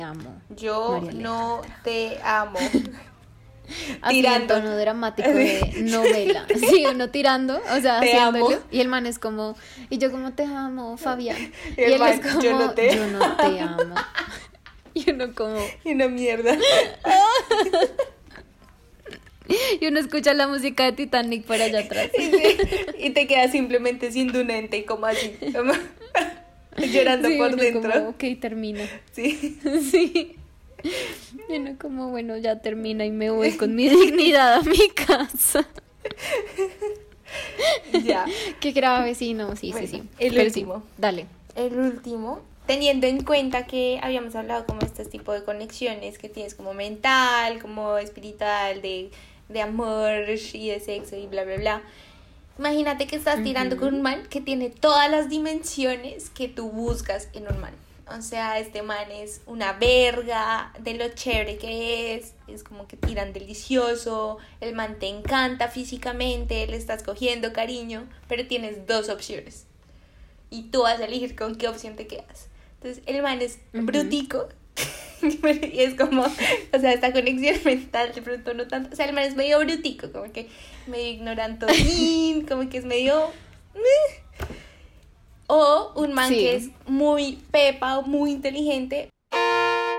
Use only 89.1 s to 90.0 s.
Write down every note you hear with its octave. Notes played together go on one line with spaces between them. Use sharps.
F4 A#4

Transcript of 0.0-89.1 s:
amo. Yo no te amo. Así en Tirando. tono dramático de novela. Sí, uno tirando, o sea, Te haciéndolo. amo. Y el man es como, y yo como te amo, Fabián. Y él man, es como, "Yo no te-" yo no te amo. Y uno como, Y una mierda. y uno escucha la música de Titanic por allá atrás. Y te, y te quedas simplemente siendo un ente como así, como llorando Sí, por uno dentro. como, ok, termina. Sí. Sí. Y uno como, bueno, ya termina y me voy con mi dignidad a mi casa. Ya. Qué grave, sí, no, sí, Bueno, sí, sí. el Pero sí, último. dale. El último, teniendo en cuenta que habíamos hablado como este tipo de conexiones que tienes como mental, como espiritual, de, de amor y de sexo y bla, bla, bla. Imagínate que estás tirando Ujú. con un man que tiene todas las dimensiones que tú buscas en un man. O sea, este man es una verga de lo chévere que es, es como que tiran delicioso, el man te encanta físicamente, le estás cogiendo cariño, pero tienes dos opciones y tú vas a elegir con qué opción te quedas. Entonces, el man es Ujú. brutico. y es como, o sea, esta conexión mental de pronto no tanto. O sea, el man es medio brutico, como que medio ignorantoín, como que es medio. O un man Sí. que es muy pepa o muy inteligente,